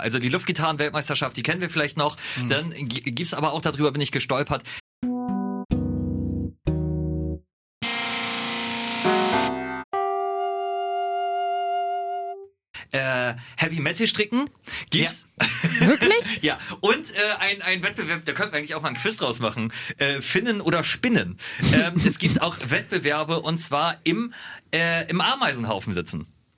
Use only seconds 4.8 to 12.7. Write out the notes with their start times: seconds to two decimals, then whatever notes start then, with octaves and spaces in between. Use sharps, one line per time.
5.03 B3
5.29 G3
5.71 C#2 F#2 D#3 B3
6.67 D#2 D#3 F#3
7.83 A#3 C4
9.04 F#3 G#3 F#4
9.32 C2 F#4 A5
9.93 G4 F5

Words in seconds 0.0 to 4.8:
Also die Luftgitarren-Weltmeisterschaft, die kennen wir vielleicht noch. Dann g- gibt's aber auch, darüber bin ich gestolpert,